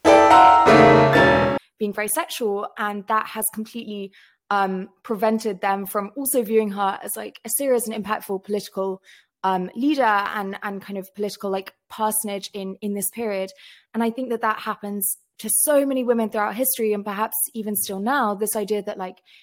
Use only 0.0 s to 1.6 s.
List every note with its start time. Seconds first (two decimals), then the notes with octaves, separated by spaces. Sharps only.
0.05 E4 A4 D5 G5
0.30 F5 F#5 A#5 C6 E6
0.66 E2 C#3 A3 A#3 D#4
1.13 E1 C#4 A6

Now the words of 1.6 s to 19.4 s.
being very sexual, and that has completely um, prevented them from also viewing her as like a serious and impactful political um, leader and and kind of political like personage in in this period. And I think that that happens to so many women throughout history, and perhaps even still now. This idea that like